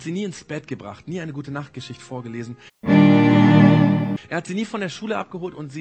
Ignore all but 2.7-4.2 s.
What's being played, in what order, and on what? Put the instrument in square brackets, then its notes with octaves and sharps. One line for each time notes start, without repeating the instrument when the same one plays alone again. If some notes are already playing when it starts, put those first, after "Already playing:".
[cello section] A#2 D#3 G3 D4